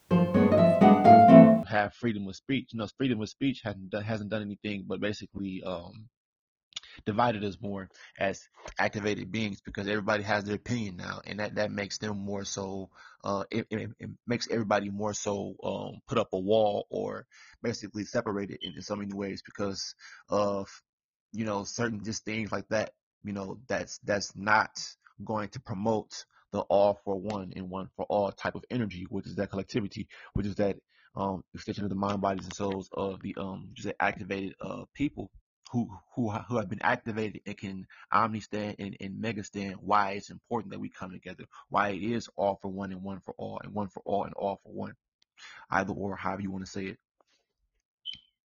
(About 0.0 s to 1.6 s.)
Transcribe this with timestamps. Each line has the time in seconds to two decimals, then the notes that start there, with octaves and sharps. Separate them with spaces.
0.11 F3 C5
0.34 G#3 B3 D4 C#5
0.52 D#5
0.58 F3 E5
0.81 G#3 B3 D4 F#5
1.04 A2 F5
1.28 E3 A3 C4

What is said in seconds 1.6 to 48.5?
have freedom of speech. You know, freedom of speech hasn't hasn't done anything but basically um, divided us more as activated beings because everybody has their opinion now, and that that makes them more so. Uh, it, it, it makes everybody more so um, put up a wall or basically separated in, in so many ways because of you know certain just things like that. You know that's that's not going to promote the all for one and one for all type of energy, which is that collectivity, which is that um, extension of the mind, bodies, and souls of the um, just activated uh, people who who who have been activated and can omnistand and, and megastand why it's important that we come together, why it is all for one and one for all, and one for all and all for one, either or however you want to say it.